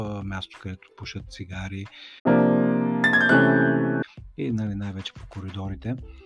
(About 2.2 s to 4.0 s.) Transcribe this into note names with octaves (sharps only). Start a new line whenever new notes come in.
C3 F3 A#3 D4
A6
G#6
G6
C3 E3 A3 C#4 F#6